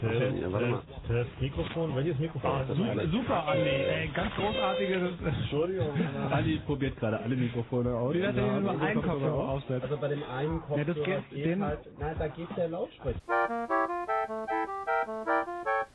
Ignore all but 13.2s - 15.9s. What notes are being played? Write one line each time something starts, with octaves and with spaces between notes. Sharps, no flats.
F4 A#4 D5 G5
A#3
E4 G4 C#5
F4
A4 E5 G5
A3
E4 A4 E5 G5
G4
A#4 E5 G5
A3
E4 A#4 D5 G5
F4
A4 C#5 G5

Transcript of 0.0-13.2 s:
Test, Ja, warte mal. Test, Mikrofon. Welches Mikrofon? das Super, super Andi, ey, ganz großartige. Entschuldigung. Andi probiert gerade alle Mikrofone aus. Wie er hier nur Also, einen Kopfhörer Kopfhörer auf. aufsetzt. Also bei dem einen Kopfhörer Ja, das geht- den- halt, nein, da geht der Lautsprecher